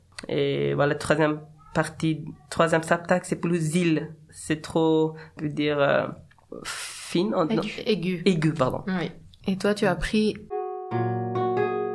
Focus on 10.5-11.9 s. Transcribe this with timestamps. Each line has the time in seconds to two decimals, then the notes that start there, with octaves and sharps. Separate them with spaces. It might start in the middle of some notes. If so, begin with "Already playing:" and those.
Already playing: F#4 G#4
10.91 A#2 F#3
11.35 F#4
11.57 G#4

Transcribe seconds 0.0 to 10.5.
Et voilà, troisième partie, troisième saptak, c'est plus zil. C'est trop, je veux dire, euh, fine. Aigu. Aigu. pardon. Oui. Et toi, tu as pris